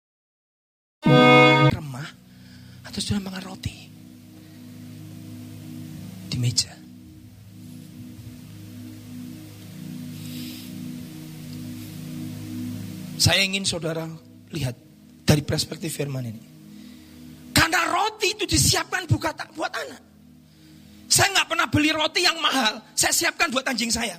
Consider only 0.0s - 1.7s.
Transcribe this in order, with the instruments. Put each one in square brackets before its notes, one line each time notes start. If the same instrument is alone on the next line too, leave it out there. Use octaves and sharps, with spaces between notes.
[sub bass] C#3 [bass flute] B3 [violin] D#4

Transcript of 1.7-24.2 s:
remah atau sudah makan roti? di meja. Saya ingin saudara lihat dari perspektif firman ini. Karena roti itu disiapkan buat, buat anak. Saya nggak pernah beli roti yang mahal. Saya siapkan buat anjing saya.